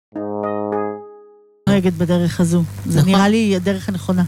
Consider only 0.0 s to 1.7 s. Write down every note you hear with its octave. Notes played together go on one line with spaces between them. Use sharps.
G#2 D#4
D#5
G#4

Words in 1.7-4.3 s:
נוהגת בדרך הזו. זה נכון. נראה לי הדרך הנכונה.